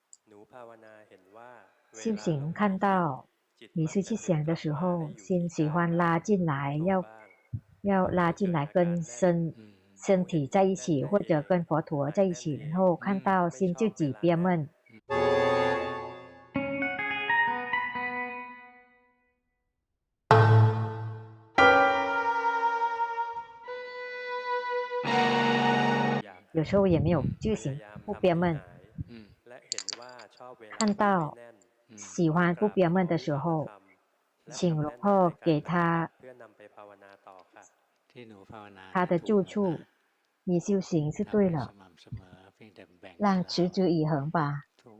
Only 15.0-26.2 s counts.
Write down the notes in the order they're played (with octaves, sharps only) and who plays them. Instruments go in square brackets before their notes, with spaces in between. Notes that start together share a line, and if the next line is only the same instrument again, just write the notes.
[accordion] F2 B2 G#4 C#5 A5
[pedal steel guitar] C#4
F#5
G#4
G#4
A#5
B3
B5
B3
[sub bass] A2 [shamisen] A3
[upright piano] C#4 B4 [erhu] A#4 [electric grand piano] G5 [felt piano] D6 F6 B6
[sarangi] B4
[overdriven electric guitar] C#2 A#3 [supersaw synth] F#5 A#5